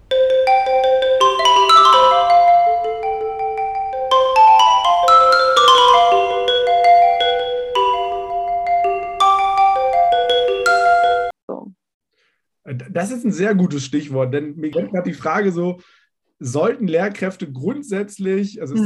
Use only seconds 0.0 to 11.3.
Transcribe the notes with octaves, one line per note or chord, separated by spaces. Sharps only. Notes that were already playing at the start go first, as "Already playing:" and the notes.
C5
C5
G5
C5
C5
C5
G4 C6
E5
B5
G4
E6
E5 D6
C6
C5 B5
F5
F5
F5
A4
A4
G5
A4
G5
G5
G5
C5
C5 C6
C5
A5
G5
B5
E5
F5 C6
C5 E6
C5
F6
C5
B4 D6
C6
B4 B5
C6
F5
G4
B4
B4
F5
F5
G5
B4
B4
B4
G4 B5
F5
G4
F5
F5
F5
G4
G4
G5 D6
G5
G5
C5
F5
B4
B4
G4
F5 F6
F5
B4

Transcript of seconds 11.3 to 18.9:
So. Das ist ein sehr gutes Stichwort, denn mir kommt gerade die Frage so, sollten Lehrkräfte grundsätzlich, also ist mhm.